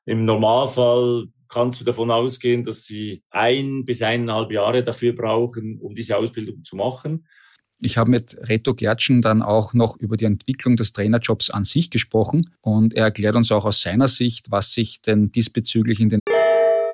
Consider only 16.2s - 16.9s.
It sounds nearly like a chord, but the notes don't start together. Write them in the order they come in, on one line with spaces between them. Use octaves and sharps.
G#4 A#4 E5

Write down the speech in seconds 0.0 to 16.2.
Im Normalfall kannst du davon ausgehen, dass sie ein bis eineinhalb Jahre dafür brauchen, um diese Ausbildung zu machen. Ich habe mit Reto Gertschen dann auch noch über die Entwicklung des Trainerjobs an sich gesprochen und er erklärt uns auch aus seiner Sicht, was sich denn diesbezüglich in den